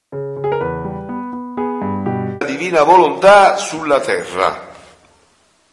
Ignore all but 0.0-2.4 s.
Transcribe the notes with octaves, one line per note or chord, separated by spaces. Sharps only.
C#3
C#3
G#4
A#4
E2 B4
G3
B3
B3
B3 G#4
G2
B2 G4